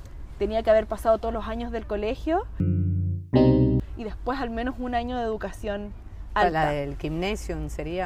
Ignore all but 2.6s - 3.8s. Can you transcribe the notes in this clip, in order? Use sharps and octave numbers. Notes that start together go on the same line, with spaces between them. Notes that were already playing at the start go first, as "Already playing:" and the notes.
Already playing: F#2 D3 F3
C2 B2 G3 C4 D#4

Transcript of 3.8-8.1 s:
y después al menos un año de educación alta. la del gymnasium sería.